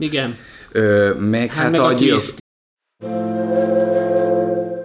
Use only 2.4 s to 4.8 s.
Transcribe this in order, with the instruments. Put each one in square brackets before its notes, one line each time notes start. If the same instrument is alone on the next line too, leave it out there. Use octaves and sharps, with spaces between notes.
[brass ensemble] A2 F3 [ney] C5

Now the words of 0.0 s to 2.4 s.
Igen. Ö, meg hát, hát meg a, a gyilk...